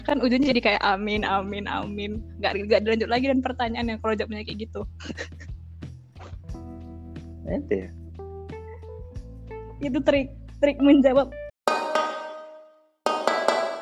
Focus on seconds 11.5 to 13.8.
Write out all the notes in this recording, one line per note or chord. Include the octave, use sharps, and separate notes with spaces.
D#4
D#4
D#4
E4
E4